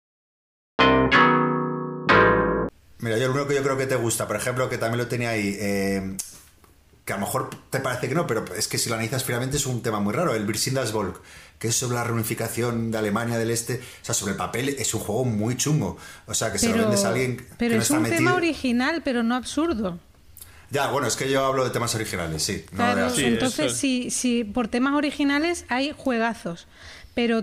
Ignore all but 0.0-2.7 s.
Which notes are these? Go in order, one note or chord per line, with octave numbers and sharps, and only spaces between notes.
C2 C3 D4 D#5
D#3 F#3 B3 C#4 G#4 C#5
A1 F3 G3 G#3 C#4 D#4